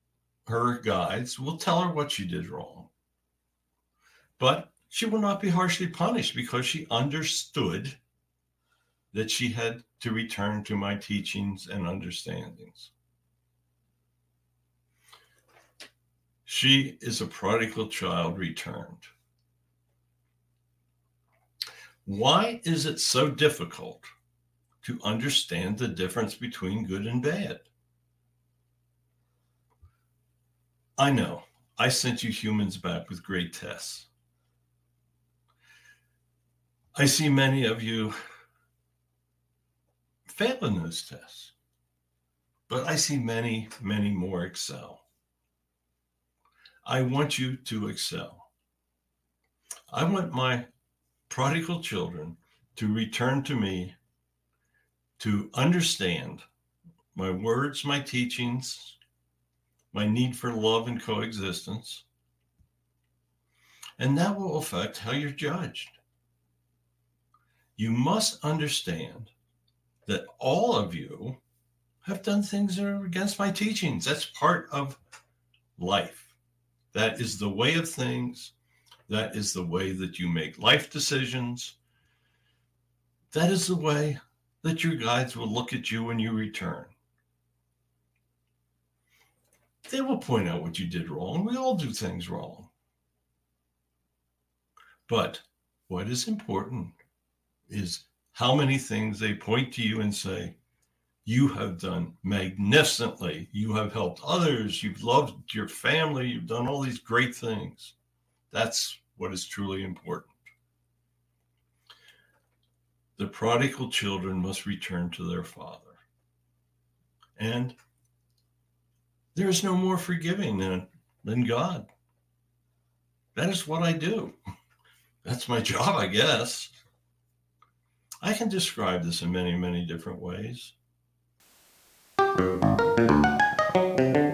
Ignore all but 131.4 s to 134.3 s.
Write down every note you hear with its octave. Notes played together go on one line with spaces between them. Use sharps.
G4
F#2
G#1
A#4
A#2
D2
F#5
G#5
D#5
F#3
C3
D3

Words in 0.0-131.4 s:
her guides, will tell her what she did wrong. But she will not be harshly punished because she understood that she had to return to my teachings and understandings. She is a prodigal child returned. Why is it so difficult to understand the difference between good and bad. I know I sent you humans back with great tests. I see many of you fail in those tests, but I see many, many more excel. I want you to excel. I want my prodigal children to return to me to understand my words, my teachings, my need for love and coexistence. And that will affect how you're judged. You must understand that all of you have done things that are against my teachings. That's part of life. That is the way of things. That is the way that you make life decisions. That is the way that your guides will look at you when you return. They will point out what you did wrong. We all do things wrong. But what is important is how many things they point to you and say, You have done magnificently. You have helped others. You've loved your family. You've done all these great things. That's what is truly important. The prodigal children must return to their father. And there is no more forgiving than, than God. That is what I do. That's my job, I guess. I can describe this in many, many different ways.